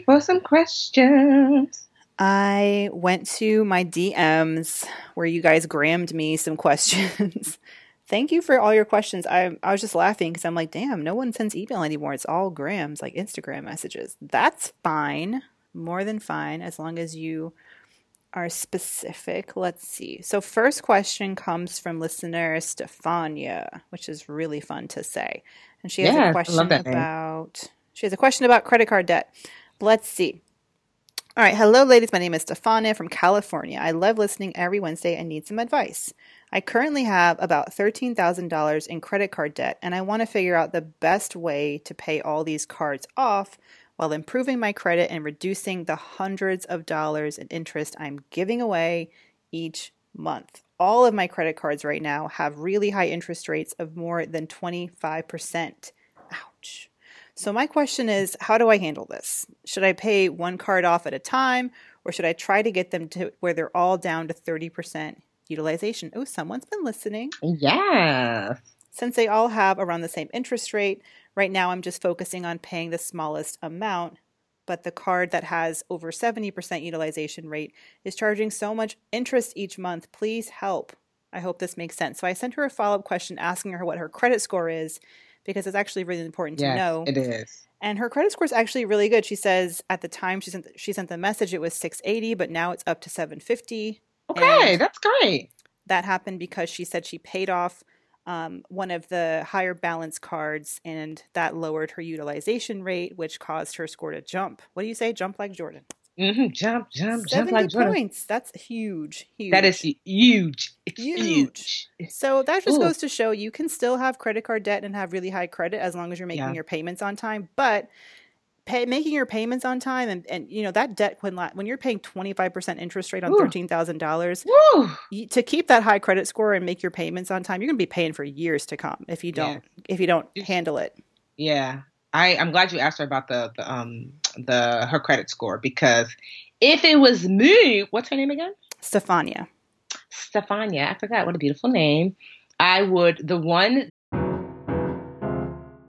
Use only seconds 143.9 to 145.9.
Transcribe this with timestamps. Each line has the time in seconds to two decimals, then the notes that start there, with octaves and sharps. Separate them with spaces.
144.12 F1 E2 C#3 F#3 B3
144.67 F1 E2 C#3 F#3 B3
145.22 D2 C3 F3 G#3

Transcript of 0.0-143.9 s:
for some questions. I went to my DMs where you guys grammed me some questions. Thank you for all your questions. I I was just laughing because I'm like, damn, no one sends email anymore. It's all grams, like Instagram messages. That's fine, more than fine, as long as you are specific. Let's see. So first question comes from listener Stefania, which is really fun to say, and she has Yeah, a question that name. about. She has a question about credit card debt. Let's see. All right. Hello, ladies. My name is Stefania from California. I love listening every Wednesday and need some advice. I currently have about $13,000 in credit card debt, and I want to figure out the best way to pay all these cards off while improving my credit and reducing the hundreds of dollars in interest I'm giving away each month. All of my credit cards right now have really high interest rates of more than 25%. Ouch. So, my question is how do I handle this? Should I pay one card off at a time, or should I try to get them to where they're all down to 30% utilization. Oh, someone's been listening. Yeah. Since they all have around the same interest rate, right now I'm just focusing on paying the smallest amount. But the card that has over 70% utilization rate is charging so much interest each month. Please help. I hope this makes sense. So I sent her a follow up question asking her what her credit score is because it's actually really important yes, to know. It is. And her credit score is actually really good. She says at the time she sent she sent the message it was 680, but now it's up to 750. Okay, that's great. That happened because she said she paid off um, one of the higher balance cards, and that lowered her utilization rate, which caused her score to jump. What do you say? Jump like Jordan. Mm-hmm. Jump, jump, 70 jump like Jordan. points. That's huge. Huge. That is huge. It's Huge. huge. So that just Ooh. goes to show you can still have credit card debt and have really high credit as long as you're making Yeah. your payments on time. But pay, making your payments on time and, and you know that debt when when you're paying 25% interest rate on $13,000 to keep that high credit score and make your payments on time, you're going to be paying for years to come if you don't if you don't handle it. Yeah, I I'm glad you asked her about the the um the her credit score because if it was me, what's her name again? Stefania. Stefania. I forgot what a beautiful name. I would the one